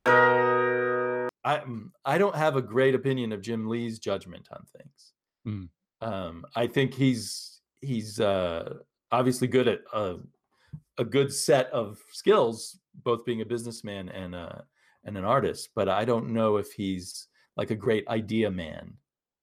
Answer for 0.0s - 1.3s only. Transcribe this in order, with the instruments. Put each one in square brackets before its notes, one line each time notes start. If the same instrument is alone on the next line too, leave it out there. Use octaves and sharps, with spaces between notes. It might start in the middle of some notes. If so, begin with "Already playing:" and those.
[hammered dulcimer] B2 A#4 D#5